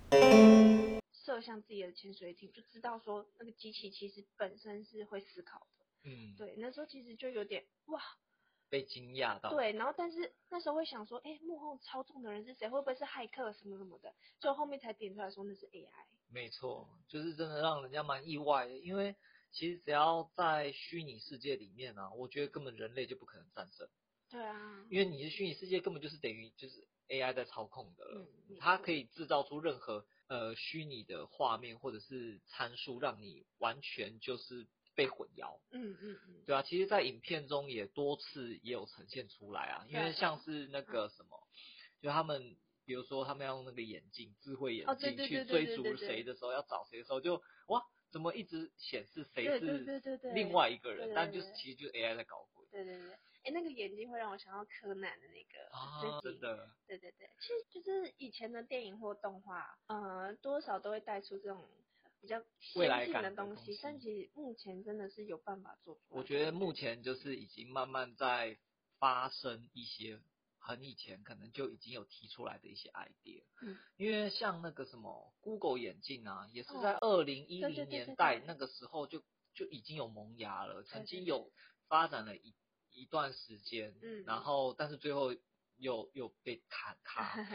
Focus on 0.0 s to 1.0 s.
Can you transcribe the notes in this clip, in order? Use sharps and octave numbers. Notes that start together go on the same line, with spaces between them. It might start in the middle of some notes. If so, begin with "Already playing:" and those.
C#3
C4
A3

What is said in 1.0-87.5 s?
射向自己的潜水艇，就知道说那个机器其实本身是会思考的。嗯，对，那时候其实就有点哇，被惊讶到。对，然后但是那时候会想说，哎，幕后操纵的人是谁？会不会是骇客什么什么的？就后面才点出来说那是 AI。没错，就是真的让人家蛮意外的，因为其实只要在虚拟世界里面啊，我觉得根本人类就不可能战胜。对啊，因为你的虚拟世界根本就是等于就是 AI 在操控的了，嗯，它可以制造出任何。呃，虚拟的画面或者是参数，让你完全就是被混淆。嗯嗯嗯，对啊，其实，在影片中也多次也有呈现出来啊，因为像是那个什么，就他们，比如说他们要用那个眼镜，智慧眼镜去追逐谁的时候，要找谁的时候，就哇，怎么一直显示谁是 另外一个人，但就是其实就是 AI 在搞鬼。对对对。哎，那个眼睛会让我想到柯南的那个，啊，真的，对对对，其实就是以前的电影或动画，呃，多少都会带出这种比较先进的东西，东西，但其实目前真的是有办法做出来。我觉得目前就是已经慢慢在发生一些 很以前可能就已经有提出来的一些 idea，嗯，因为像那个什么 Google 眼镜啊，也是在二零一零年代那个时候就 就已经有萌芽了，曾经有发展了一。一段时间，嗯，然后但是最后又又被砍卡，